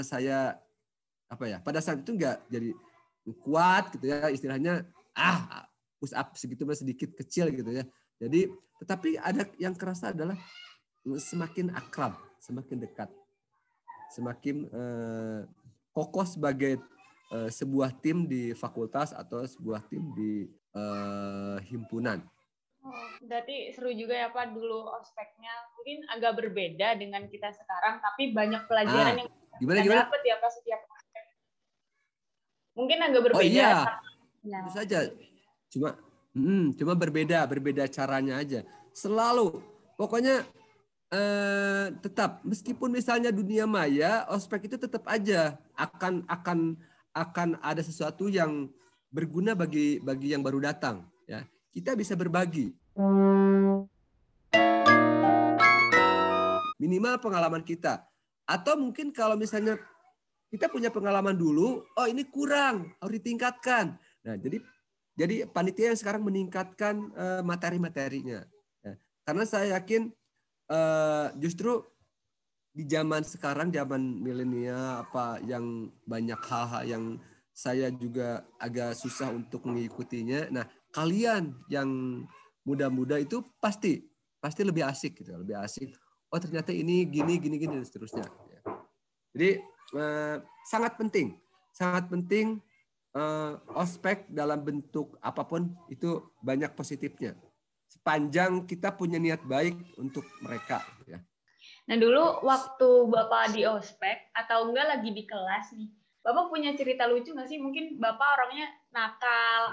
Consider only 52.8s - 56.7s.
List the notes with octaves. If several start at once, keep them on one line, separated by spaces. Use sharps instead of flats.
G3
A3 E4 C#5 E5 F5 B6 F7
A#2 D#4 D6 G#6 C7
F4 F#4 G5
C#6 E6 G#6 C7 C#7
F#2 E4 B4 A#5 E6 A#6 B6
D#6